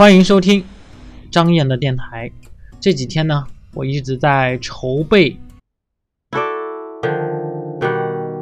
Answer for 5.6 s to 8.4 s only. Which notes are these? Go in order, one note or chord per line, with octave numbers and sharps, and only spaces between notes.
E4 F#4 A4 D5
D3 D#3 F3
B2 D#3 G3 F#5